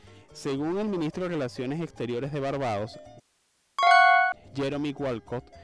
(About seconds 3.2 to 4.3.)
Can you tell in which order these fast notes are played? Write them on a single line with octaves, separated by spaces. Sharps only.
C#6 F5 F#5 F#6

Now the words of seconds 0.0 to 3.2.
Según el ministro de Relaciones Exteriores de Barbados,